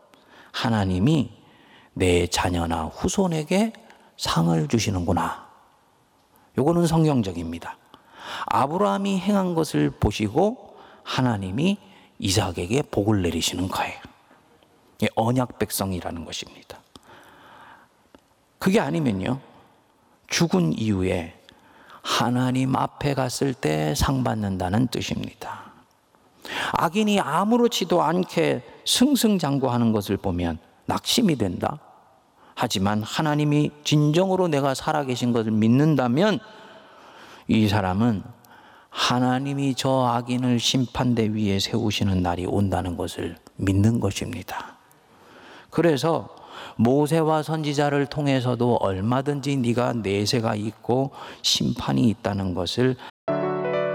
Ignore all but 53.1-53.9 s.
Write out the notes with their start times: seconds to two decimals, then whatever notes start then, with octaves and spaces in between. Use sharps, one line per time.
53.28 D3 F#3 D4 E5
53.43 F#4
53.65 B4
53.73 D5